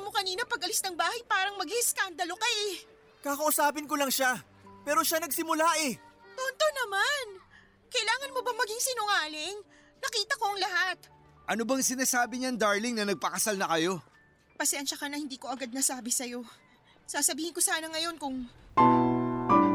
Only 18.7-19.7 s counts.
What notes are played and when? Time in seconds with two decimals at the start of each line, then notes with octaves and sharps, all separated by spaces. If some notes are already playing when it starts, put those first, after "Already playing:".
18.77 B2 B3 E4 A5 C6
19.49 A2 G3 D4 B5 D6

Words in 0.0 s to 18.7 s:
mo kanina pag alis ng bahay parang mag-iskandalo ka eh. Kakausapin ko lang siya. Pero siya nagsimula eh. Tonto naman. Kailangan mo ba maging sinungaling? Nakita ko ang lahat. Ano bang sinasabi niyan darling na nagpakasal na kayo? Pasensya ka na hindi ko agad nasabi sa'yo. Sasabihin ko sana ngayon kung,